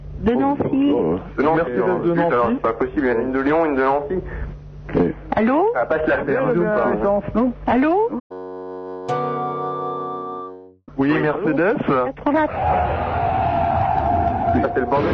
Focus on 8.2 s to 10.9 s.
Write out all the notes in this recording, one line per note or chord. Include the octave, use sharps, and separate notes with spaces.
F#2
D3 B3 A#4 D6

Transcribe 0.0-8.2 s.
De Nancy. Oh, De Nancy. Mercedes alors, de Nancy. alors, C'est pas possible, il y en a une de Lyon, une de Nancy. ouais. Allô Ah, passe la faire, Elle je a pas. l'essence, non Allô